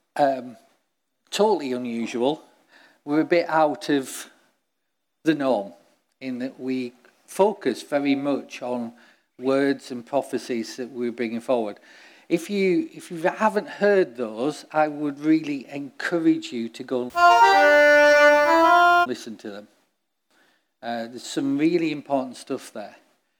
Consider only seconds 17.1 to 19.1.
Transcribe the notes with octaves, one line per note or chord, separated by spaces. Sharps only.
F4
A#4
G4
D4
D4
D4
E4
F4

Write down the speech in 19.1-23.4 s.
listen to them. Uh, there's some really important stuff there.